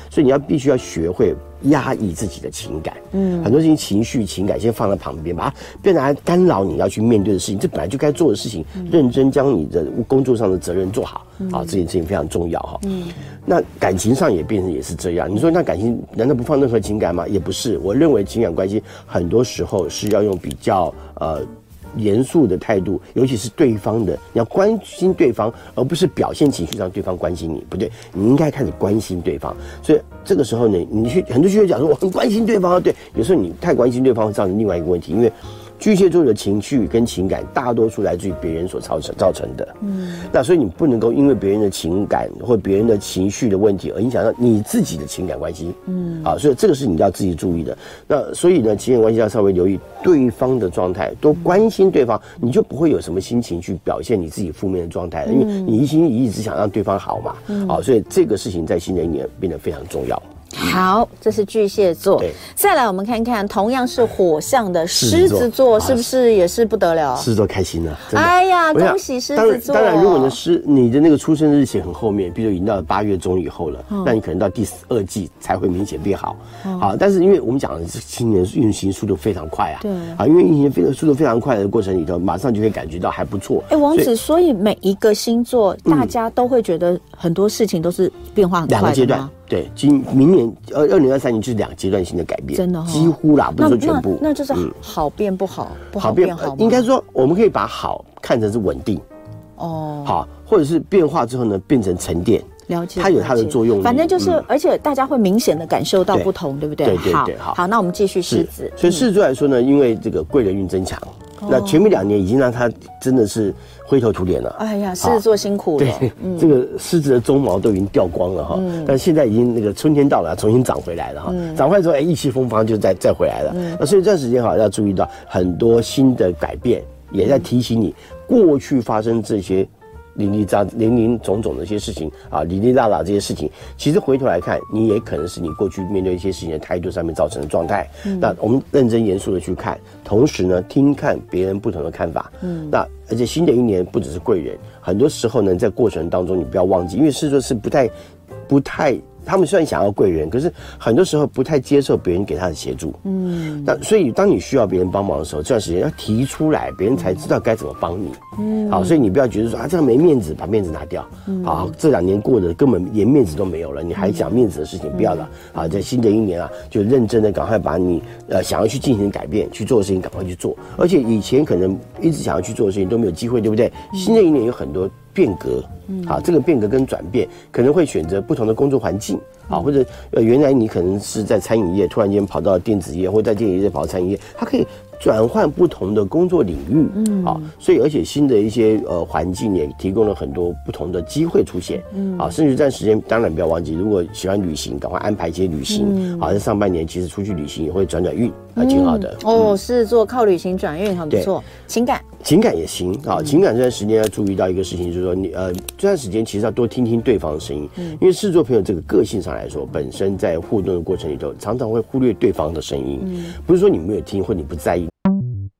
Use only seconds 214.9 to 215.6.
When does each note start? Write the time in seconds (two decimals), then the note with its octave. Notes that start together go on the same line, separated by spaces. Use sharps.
215.05 G3
215.21 B2
215.34 G2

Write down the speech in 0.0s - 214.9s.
所以你要必须要学会压抑自己的情感。嗯，很多事情情绪情感先放在旁边，把它变成干扰你要去面对的事情。这本来就该做的事情，认真将你的工作上的责任做好啊，这件事情非常重要哈。嗯，那感情上也变成也是这样。你说那感情难道不放任何情感吗？也不是。我认为情感关系很多时候是要用比较呃严肃的态度，尤其是对方的，你要关心对方，而不是表现情绪让对方关心你。不对，你应该开始关心对方。所以这个时候呢，你去很多学员讲说我很关心对方，对，有时候你太关心对方会造成另外一个问题，因为。巨蟹座的情绪跟情感，大多数来自于别人所造成造成的。嗯，那所以你不能够因为别人的情感或别人的情绪的问题而影响到你自己的情感关系。嗯，好，所以这个是你要自己注意的。那所以呢，情感关系要稍微留意对方的状态，多关心对方，你就不会有什么心情去表现你自己负面的状态，因为你一心一意只想让对方好嘛。好，所以这个事情在新的一年变得非常重要。好，这是巨蟹座。再来，我们看看同样是火象的狮子座，是不是也是不得了？狮子座开心了，哎呀，恭喜狮子座！当然，如果你的狮，你的那个出生日期很后面，比如已经到了八月中以后了，那你可能到第二季才会明显变好。好，但是因为我们讲的是今年运行速度非常快啊，对，啊，因为运行非常速度非常快的过程里头，马上就会感觉到还不错。哎，王子，所以每一个星座，大家都会觉得很多事情都是变化很快的。两个阶段。对，今明年二二零二三年就是两个阶段性的改变，真的、哦、几乎啦，不是说全部，那，就是好变不好，嗯、不好变好，应该说我们可以把好看成是稳定，哦，好，或者是变化之后呢变成沉淀，了解，它有它的作用，反正就是，嗯、而且大家会明显的感受到不同，对，不对？对对对，好，好，那我们继续狮子，所以狮子座来说呢，因为这个贵人运增强。那前面两年已经让他真的是灰头土脸了。哎呀，狮子座辛苦了。对，这个狮子的鬃毛都已经掉光了哈。嗯。但现在已经那个春天到了，重新长回来了哈。长回来之后，哎，意气风发就再再回来了。嗯。那所以这段时间哈，要注意到很多新的改变，也在提醒你过去发生这些。零零杂零零总总的一些事情啊，零零落落这些事情，其实回头来看，你也可能是你过去面对一些事情的态度上面造成的状态。嗯，那我们认真严肃的去看，同时呢，听看别人不同的看法。嗯，那而且新的一年不只是贵人，很多时候呢，在过程当中你不要忘记，因为狮子座是不太不太。他们虽然想要贵人，可是很多时候不太接受别人给他的协助。嗯，那所以当你需要别人帮忙的时候，这段时间要提出来，别人才知道该怎么帮你。嗯，好，所以你不要觉得说啊，这样没面子，把面子拿掉。嗯，好，这两年过得根本连面子都没有了，你还讲面子的事情，不要了。啊，在新的一年啊，就认真的赶快把你呃想要去进行改变去做的事情赶快去做，而且以前可能一直想要去做的事情都没有机会，对不对？新的一年有很多。变革，啊，这个变革跟转变可能会选择不同的工作环境，啊，或者呃，原来你可能是在餐饮业，突然间跑到电子业，或者在电子业跑到餐饮业，它可以。转换不同的工作领域，嗯，好，所以而且新的一些呃环境也提供了很多不同的机会出现，嗯，好，甚至这段时间当然不要忘记，如果喜欢旅行，赶快安排一些旅行，嗯，好，在上半年其实出去旅行也会转转运，啊挺好的。嗯、哦，是做靠旅行转运很不错，情感。情感也行啊，情感这段时间要注意到一个事情，就是说你呃这段时间其实要多听听对方的声音，嗯，因为狮子座朋友这个个性上来说，本身在互动的过程里头，常常会忽略对方的声音，嗯，不是说你没有听或你不在意。